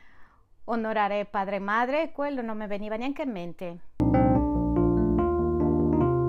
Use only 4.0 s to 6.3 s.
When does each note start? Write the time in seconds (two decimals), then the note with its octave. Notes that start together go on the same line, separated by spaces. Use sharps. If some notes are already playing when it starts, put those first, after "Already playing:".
Already playing: C2 A#2 F3 C4 D4 D#4
4.14 C2 C4
4.35 A#1 D4
4.56 A#1
4.76 A#1 F4
4.97 A3
5.18 D#2 F4
5.39 D#2
5.60 D#2 D4
5.80 D#2
5.93 D#4
6.00 C3 F4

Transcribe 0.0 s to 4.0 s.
onorare padre e madre, quello non mi veniva neanche in mente.